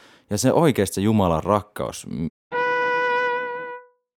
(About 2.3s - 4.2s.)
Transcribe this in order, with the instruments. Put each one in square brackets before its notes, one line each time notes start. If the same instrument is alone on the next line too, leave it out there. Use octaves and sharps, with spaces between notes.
[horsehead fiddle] B4